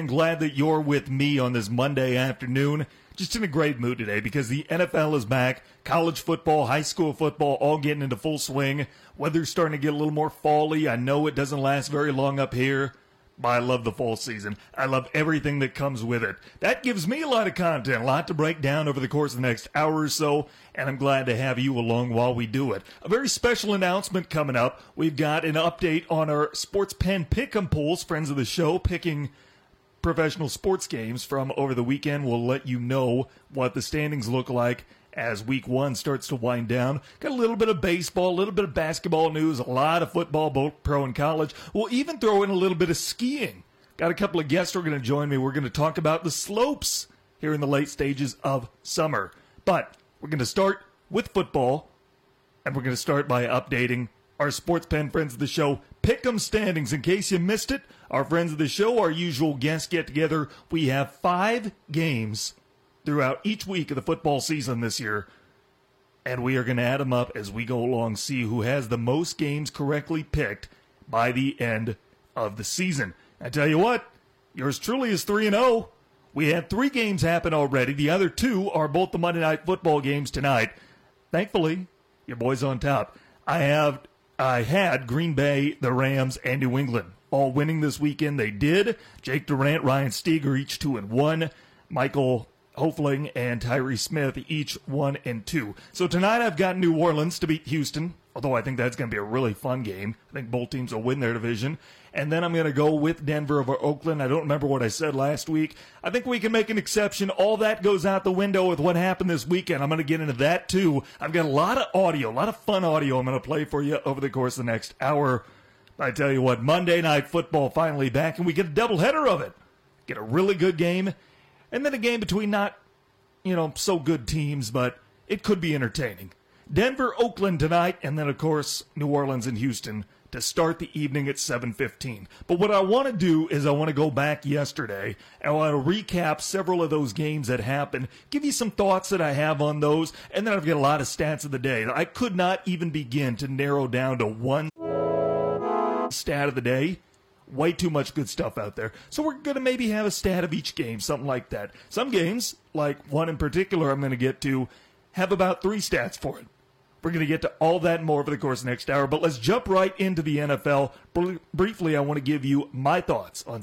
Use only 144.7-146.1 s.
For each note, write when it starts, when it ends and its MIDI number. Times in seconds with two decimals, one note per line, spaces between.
144.79 145.57 40
144.79 145.57 45
144.79 145.57 49
144.79 145.57 64
145.58 146.05 57
145.58 146.05 59
145.58 146.05 64
145.58 146.05 65
145.58 146.05 68